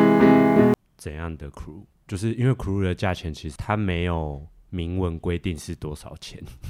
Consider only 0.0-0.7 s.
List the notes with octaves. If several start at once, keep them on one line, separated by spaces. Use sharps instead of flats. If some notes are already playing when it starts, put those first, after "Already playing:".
Already playing: C3 E3 G#3
C3 E3 G#3
B2 G#3